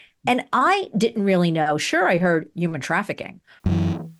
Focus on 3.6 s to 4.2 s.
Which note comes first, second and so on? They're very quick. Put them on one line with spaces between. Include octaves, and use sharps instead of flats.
F#2 F3 E3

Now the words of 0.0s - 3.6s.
And I didn't really know. Sure, I heard human trafficking,